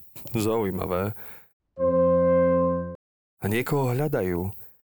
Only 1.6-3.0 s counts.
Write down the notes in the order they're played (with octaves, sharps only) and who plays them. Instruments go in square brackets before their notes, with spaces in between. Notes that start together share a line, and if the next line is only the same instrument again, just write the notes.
[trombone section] F2 C5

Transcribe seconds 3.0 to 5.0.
A niekoho hľadajú.